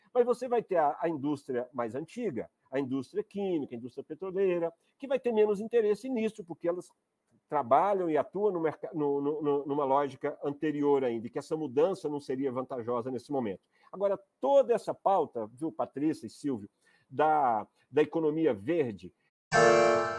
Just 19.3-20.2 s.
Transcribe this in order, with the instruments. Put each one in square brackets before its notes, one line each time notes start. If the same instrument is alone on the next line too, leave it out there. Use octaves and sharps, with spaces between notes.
[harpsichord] A#2 A3 F5 G5 A5